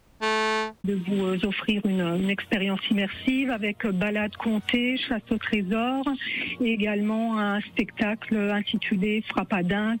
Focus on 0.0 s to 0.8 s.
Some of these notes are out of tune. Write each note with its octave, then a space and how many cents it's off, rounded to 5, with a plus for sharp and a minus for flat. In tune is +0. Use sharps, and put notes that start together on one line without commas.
A3 -15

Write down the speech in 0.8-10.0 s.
de vous euh, offrir une, expérience immersive avec balade comptée, chasse au trésor et également un spectacle intitulé Frappadin